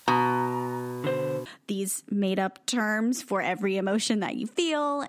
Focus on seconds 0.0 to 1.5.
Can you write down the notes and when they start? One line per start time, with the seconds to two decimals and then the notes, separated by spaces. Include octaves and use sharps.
0.08 B2 A#5
1.04 D3 C5